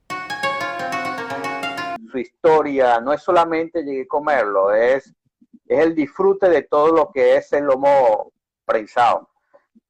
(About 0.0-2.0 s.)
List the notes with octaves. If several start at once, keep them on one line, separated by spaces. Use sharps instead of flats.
F#4
G#5
C#5
F4
C4
F#4
F#4
A#3
C#3
F#4
F5
F4